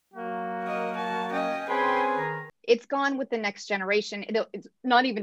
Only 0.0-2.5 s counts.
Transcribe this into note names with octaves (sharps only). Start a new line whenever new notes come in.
F#3 A#3 F#4
A#4 D#5
A5
C#4 D#5 G5
C4 C#4 G#4 B4 G5 G#5 B5 C6
D#3 A#5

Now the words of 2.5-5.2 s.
It's gone with the next generation. It, it's not even